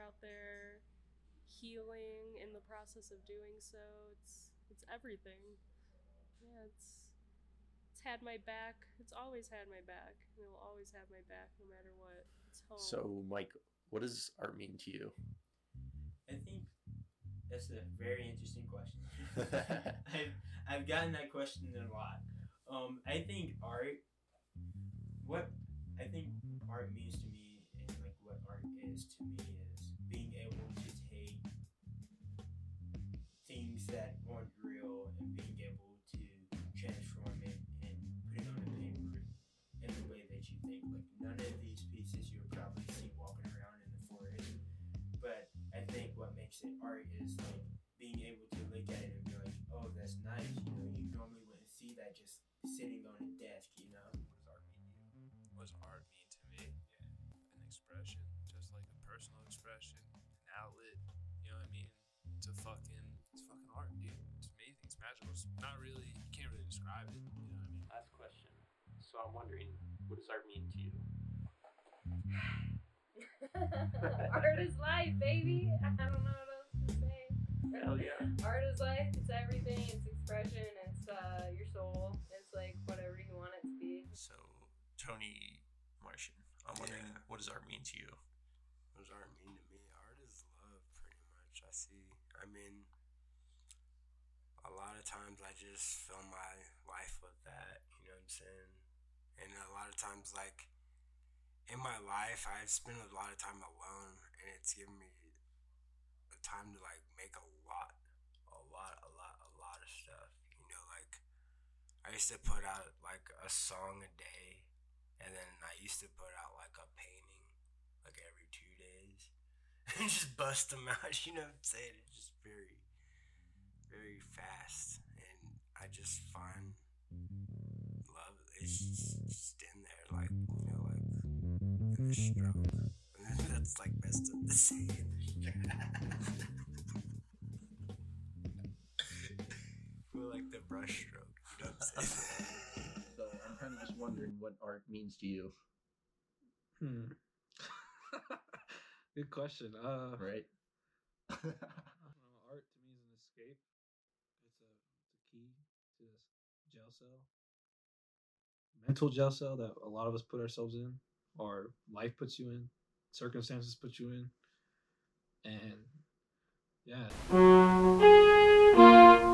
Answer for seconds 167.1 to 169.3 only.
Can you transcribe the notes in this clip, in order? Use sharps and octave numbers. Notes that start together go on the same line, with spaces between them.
F#3
G#4
A#3 F4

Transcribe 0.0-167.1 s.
out there, healing in the process of doing so. It's it's everything. Yeah, it's it's had my back. It's always had my back, and it will always have my back no matter what. It's home. So, Mike, what does art mean to you? I think that's a very interesting question. I've I've gotten that question a lot. Um, I think art. What I think art means to me, and like what art is to me, is being able to take things that aren't real and being able to transform it in the way that you think. Like none of these pieces you'll probably see walking around in the forest. But I think what makes it art is like being able to look at it and be like, oh, that's nice. You know, you normally wouldn't see that just sitting on a desk. You know. What does art mean to you? What does art mean to me? Yeah, an expression, just like a personal expression, an outlet. You know what I mean? It's a fucking, it's fucking art, dude. It's amazing. It's magical. It's not really, you can't really describe it. You know what I mean? Last question. So I'm wondering, what does art mean to you? Art is life, baby. I don't know what else to say. Hell yeah. Art is life. It's everything. It's expression. It's uh, your soul. It's like whatever you want it to be. So, Tony Martian, I'm wondering, Yeah. what does art mean to you? What does art mean to me? Art is love, pretty much. I see. I mean, a lot of times I just fill my life with that. You know what I'm saying? And a lot of times, like in my life, I've spent a lot of time alone, and it's given me the time to like make a lot, a lot, a lot, a lot of stuff. You know, like I used to put out like a song a day, and then I used to put out like a painting like every two days and just bust them out. You know what I'm saying? It's just very, very fast, and I just find love. It's just, just in there, like you know, like in the stroke. That's like best of to say. In the stroke. Feel like the brush stroke. You know what I'm saying? So I'm kind of just wondering what art means to you. Hmm. Good question. Uh, right. I don't know, art to me is an escape. It's a it's a key to this jail cell. Mental jail cell that a lot of us put ourselves in, or life puts you in, circumstances put you in, and yeah,